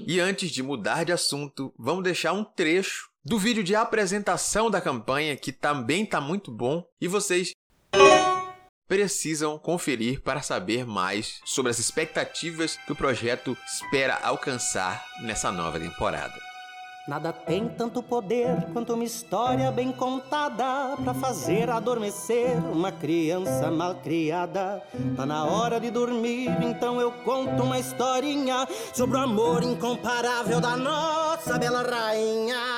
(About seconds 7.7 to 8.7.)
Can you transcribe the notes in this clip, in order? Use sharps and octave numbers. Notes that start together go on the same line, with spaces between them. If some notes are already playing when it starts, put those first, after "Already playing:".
G3
C#4
D#4
F#4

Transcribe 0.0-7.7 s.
E antes de mudar de assunto, vamos deixar um trecho do vídeo de apresentação da campanha que também está muito bom e vocês